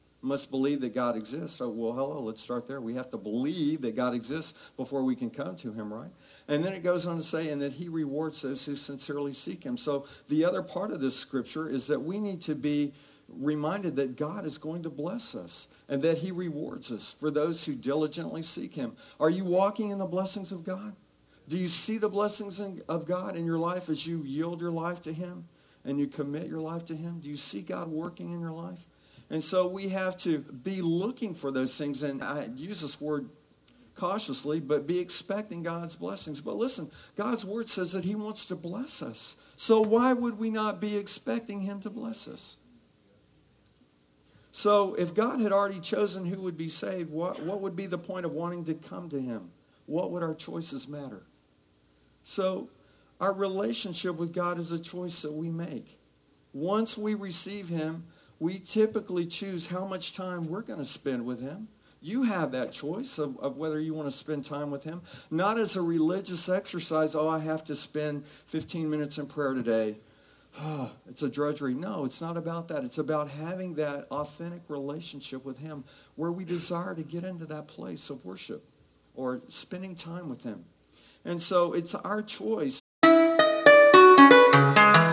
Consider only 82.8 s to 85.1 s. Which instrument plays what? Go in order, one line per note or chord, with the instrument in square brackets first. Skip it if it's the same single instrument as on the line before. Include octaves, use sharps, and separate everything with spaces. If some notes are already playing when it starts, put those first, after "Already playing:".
[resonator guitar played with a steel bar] E4
D#5
D5
F#4
C#4
B4
C#3
G#3
E3